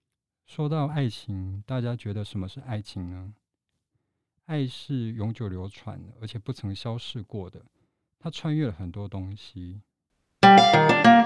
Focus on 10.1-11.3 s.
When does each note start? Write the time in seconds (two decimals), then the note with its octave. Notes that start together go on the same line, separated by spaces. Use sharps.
10.43 G3
10.58 F5
10.73 D#3
10.89 D4
11.04 A#3